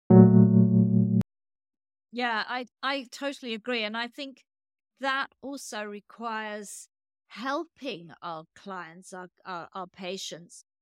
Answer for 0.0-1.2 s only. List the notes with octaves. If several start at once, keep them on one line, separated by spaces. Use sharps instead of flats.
A#2 F#3 A3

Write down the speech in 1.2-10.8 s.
Yeah, I, I totally agree. And I think that also requires helping our clients, our, our, our patients